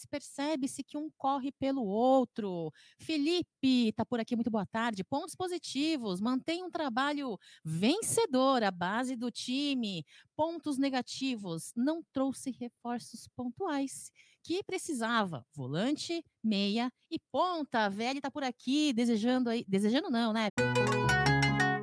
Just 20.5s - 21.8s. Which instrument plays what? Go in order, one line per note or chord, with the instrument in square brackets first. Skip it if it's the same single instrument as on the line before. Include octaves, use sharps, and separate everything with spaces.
[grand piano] B2 [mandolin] B4
[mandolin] B4
[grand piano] G#3
[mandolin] C#5
B4
[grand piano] C#2
[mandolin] F#4
[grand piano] C#3 [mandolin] G#4
[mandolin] G#4
[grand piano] G#3
[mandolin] F#4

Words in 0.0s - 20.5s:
Percebe-se que um corre pelo outro. Felipe está por aqui, muito boa tarde. Pontos positivos, mantém um trabalho vencedor, a base do time. Pontos negativos, não trouxe reforços pontuais que precisava. Volante, meia e ponta. A Velha está por aqui, desejando aí, desejando não, né?